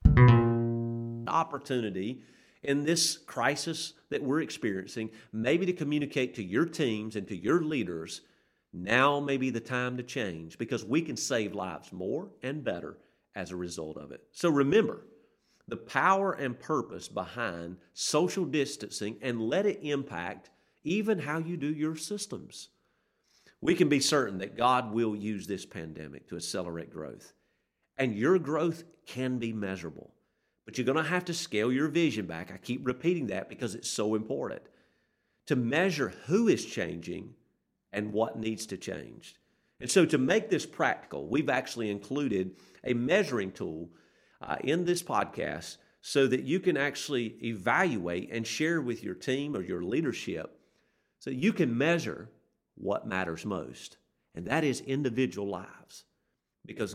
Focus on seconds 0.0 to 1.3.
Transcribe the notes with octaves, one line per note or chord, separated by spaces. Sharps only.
D3
B2
A#2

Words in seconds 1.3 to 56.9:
opportunity in this crisis that we're experiencing, maybe to communicate to your teams and to your leaders now may be the time to change because we can save lives more and better as a result of it. So remember the power and purpose behind social distancing and let it impact even how you do your systems we can be certain that God will use this pandemic to accelerate growth. And your growth can be measurable. But you're going to have to scale your vision back. I keep repeating that because it's so important to measure who is changing and what needs to change. And so, to make this practical, we've actually included a measuring tool uh, in this podcast so that you can actually evaluate and share with your team or your leadership so you can measure what matters most, and that is individual lives. Because